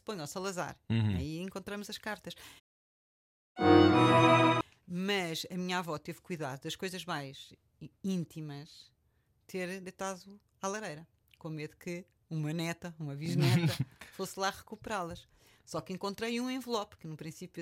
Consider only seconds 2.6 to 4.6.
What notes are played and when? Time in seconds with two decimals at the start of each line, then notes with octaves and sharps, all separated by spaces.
3.58 G2 D#3 F3 F#5
3.92 B2 E3 E4 D#6